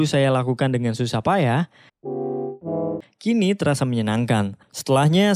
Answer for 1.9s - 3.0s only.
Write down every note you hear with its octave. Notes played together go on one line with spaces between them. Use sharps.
C#3 B3 F4 G4
D#2 G#2 E3